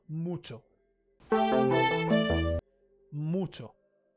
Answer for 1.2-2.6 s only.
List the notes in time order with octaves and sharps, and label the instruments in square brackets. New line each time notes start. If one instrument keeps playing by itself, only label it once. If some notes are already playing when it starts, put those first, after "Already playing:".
[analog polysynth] A3 [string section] G4
[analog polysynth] C3
[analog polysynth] E3 [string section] A4
[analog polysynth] E3
[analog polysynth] A3 [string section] D5
[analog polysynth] E2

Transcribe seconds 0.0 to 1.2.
Mucho.